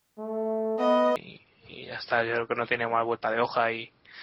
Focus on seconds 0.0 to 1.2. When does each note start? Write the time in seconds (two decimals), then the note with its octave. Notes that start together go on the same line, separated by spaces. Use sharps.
0.18 A3
0.78 B3 D#5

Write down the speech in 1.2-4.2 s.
y, está, yo creo que no tiene más vuelta de hoja y